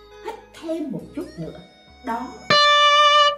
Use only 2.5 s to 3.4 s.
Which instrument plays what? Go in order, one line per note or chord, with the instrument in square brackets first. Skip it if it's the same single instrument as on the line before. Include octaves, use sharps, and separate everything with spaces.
[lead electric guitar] D5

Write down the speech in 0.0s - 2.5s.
hít thêm một chút nữa. Đó